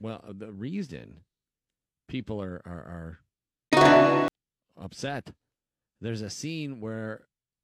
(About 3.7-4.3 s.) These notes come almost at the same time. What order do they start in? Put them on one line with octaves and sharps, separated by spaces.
D#4 F#4 E3 D4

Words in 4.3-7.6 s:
upset. There's a scene where